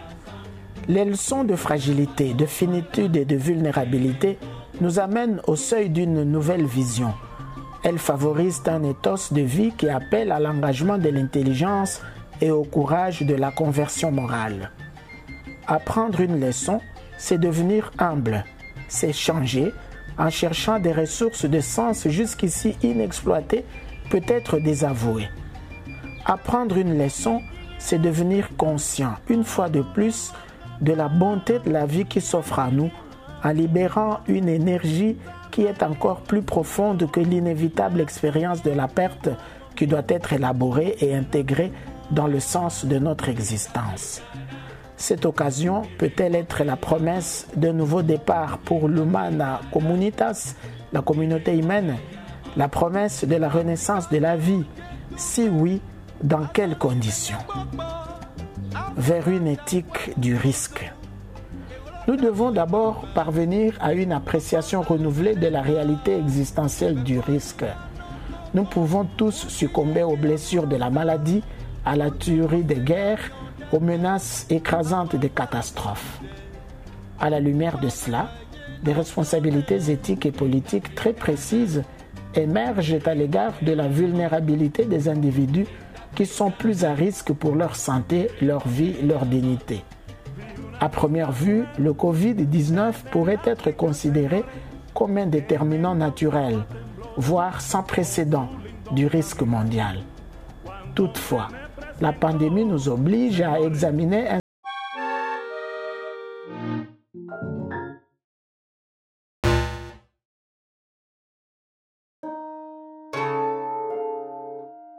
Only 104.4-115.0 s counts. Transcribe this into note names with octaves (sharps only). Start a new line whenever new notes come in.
G5 C#6
C4 G4 A#4 C#5 A5
D#5
A#2 F3 D#4
F3
A4 E5 G5 F6
F#2 D3 F#3 A3
F#2 A4
C#3 F4 F5 A#5 G#6 A6
C#2 A#2
D#4
C#3 A4
F5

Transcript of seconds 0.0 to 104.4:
Les leçons de fragilité, de finitude et de vulnérabilité nous amènent au seuil d'une nouvelle vision. Elles favorisent un ethos de vie qui appelle à l'engagement de l'intelligence et au courage de la conversion morale. Apprendre une leçon, c'est devenir humble, c'est changer en cherchant des ressources de sens jusqu'ici inexploitées, peut-être désavouées. Apprendre une leçon, c'est devenir conscient, une fois de plus, de la bonté de la vie qui s'offre à nous, en libérant une énergie qui est encore plus profonde que l'inévitable expérience de la perte qui doit être élaborée et intégrée dans le sens de notre existence. Cette occasion peut-elle être la promesse d'un nouveau départ pour l'Humana Communitas, la communauté humaine, la promesse de la renaissance de la vie Si oui, dans quelles conditions? Vers une éthique du risque. Nous devons d'abord parvenir à une appréciation renouvelée de la réalité existentielle du risque. Nous pouvons tous succomber aux blessures de la maladie, à la tuerie des guerres, aux menaces écrasantes des catastrophes. À la lumière de cela, des responsabilités éthiques et politiques très précises émergent à l'égard de la vulnérabilité des individus qui sont plus à risque pour leur santé, leur vie, leur dignité. À première vue, le Covid-19 pourrait être considéré comme un déterminant naturel, voire sans précédent, du risque mondial. Toutefois, la pandémie nous oblige à examiner un